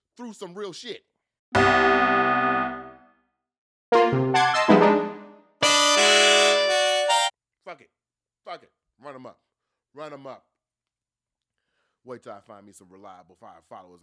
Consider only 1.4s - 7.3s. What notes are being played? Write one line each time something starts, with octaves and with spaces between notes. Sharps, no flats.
C2 B3
A#3 F4
C3
F#5 A5 C6 D6 G#6
D#5 A5 C6 E6
F3 G3 G#3 B3 D#4 E4
G#3 D4 D#4
D4 D5 D#5 B5
G#3 E4 F#4
F#4
F5 G5 A#5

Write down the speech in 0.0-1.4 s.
through some real shit.